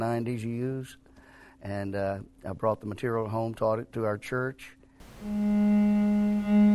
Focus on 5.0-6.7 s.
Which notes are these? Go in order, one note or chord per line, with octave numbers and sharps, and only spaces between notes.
G#3
G#3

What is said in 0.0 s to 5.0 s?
90s you use and uh, I brought the material home, taught it to our church,